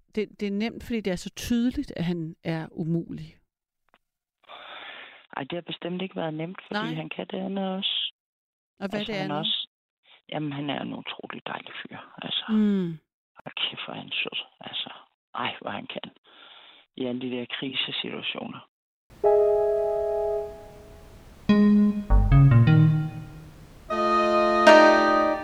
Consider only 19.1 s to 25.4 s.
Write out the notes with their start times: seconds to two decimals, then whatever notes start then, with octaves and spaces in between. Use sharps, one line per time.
19.24 G#4 D#5 E5 G#5
21.49 G#3
22.10 G1
22.32 C#3
22.51 A#2
22.67 D#3
23.91 A3 F4 D#5
24.67 D#4 G4 D5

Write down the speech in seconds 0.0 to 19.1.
Det, det er nemt, fordi det er så tydeligt, at han er umulig. ej, det har bestemt ikke været nemt, fordi Nej. han kan det andet også. Og hvad altså, det er nu? også, Jamen, han er en utrolig dejlig fyr. Altså, mm. Mm. kæft, hvor er han sød. Altså, ej, hvor han kan. I alle de der krisesituationer.